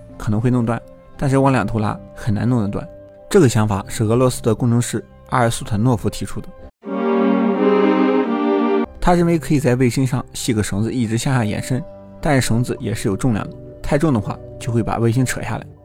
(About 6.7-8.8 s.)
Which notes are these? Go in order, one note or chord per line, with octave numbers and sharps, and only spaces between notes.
G3 A#3 C#4
G3 C4 D#4 G#4
A#3 D4 G4